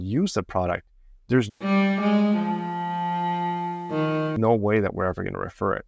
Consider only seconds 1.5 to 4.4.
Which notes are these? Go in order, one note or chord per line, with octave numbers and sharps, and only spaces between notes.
G3
G#3
F3
D#3